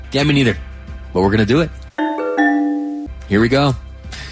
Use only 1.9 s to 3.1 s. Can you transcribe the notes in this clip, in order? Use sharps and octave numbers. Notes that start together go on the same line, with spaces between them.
D#4 D5 E5
G#4 B4
D4 D#5 F5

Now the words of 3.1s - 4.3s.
Here we go.